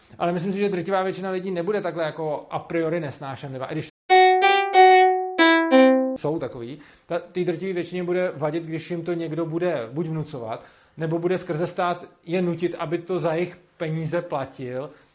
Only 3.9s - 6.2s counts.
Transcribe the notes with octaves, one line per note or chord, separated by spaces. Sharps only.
F#4
G4
F#4
E4
C4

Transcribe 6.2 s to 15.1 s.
jsou takový. Ta, ty drtivé většině bude vadit, když jim to někdo bude buď vnucovat, nebo bude skrze stát je nutit, aby to za jejich peníze platil